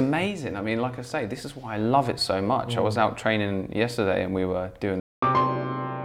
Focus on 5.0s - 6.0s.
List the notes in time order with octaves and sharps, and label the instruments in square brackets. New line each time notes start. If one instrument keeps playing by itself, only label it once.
[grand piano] C3 [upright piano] D6
[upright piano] C6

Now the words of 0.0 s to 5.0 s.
amazing. I mean, like I say, this is why I love it so much. Mm. I was out training yesterday, and we were doing